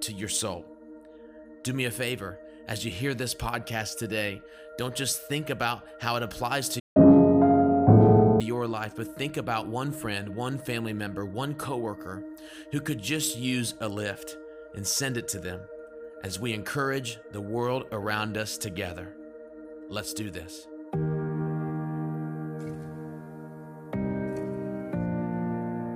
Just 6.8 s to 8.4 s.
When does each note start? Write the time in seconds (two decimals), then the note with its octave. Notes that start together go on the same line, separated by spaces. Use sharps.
6.96 F#2 C#3 F3 D#5
7.42 F5
7.87 B1 A2 F3 G#3 F#5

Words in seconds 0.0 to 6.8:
to your soul. Do me a favor as you hear this podcast today, don't just think about how it applies to